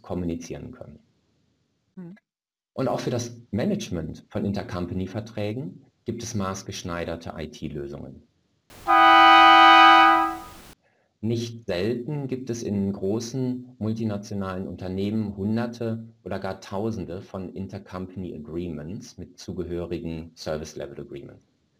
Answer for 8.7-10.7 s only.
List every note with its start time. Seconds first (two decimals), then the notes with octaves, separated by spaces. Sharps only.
8.88 E4 F#5 G5 D#6